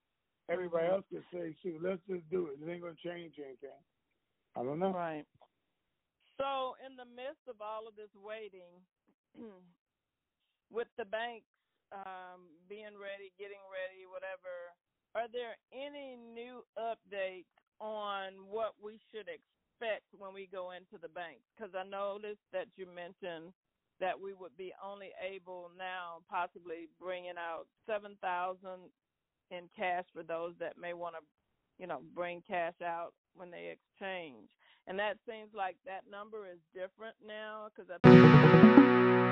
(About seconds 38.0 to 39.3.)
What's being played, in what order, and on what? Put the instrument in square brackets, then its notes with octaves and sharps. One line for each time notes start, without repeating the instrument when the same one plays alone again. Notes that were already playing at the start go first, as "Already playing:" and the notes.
[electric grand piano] B2 F#3 B3 [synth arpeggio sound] D#3
[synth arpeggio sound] E3
D#3
D3
D#3
E3
A3
C#4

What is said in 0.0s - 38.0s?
Everybody else can say, shoot, let's just do it. It ain't going to change anything. I don't know. Right. So, in the midst of all of this waiting, with the banks um, being ready, getting ready, whatever, are there any new updates on what we should expect when we go into the banks? Because I noticed that you mentioned that we would be only able now possibly bringing out seven thousand in cash for those that may want to, you know, bring cash out when they exchange. And that seems like that number is different now because a